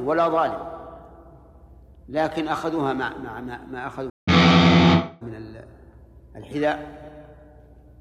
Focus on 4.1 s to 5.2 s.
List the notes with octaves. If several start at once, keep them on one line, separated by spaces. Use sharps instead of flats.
F2 E3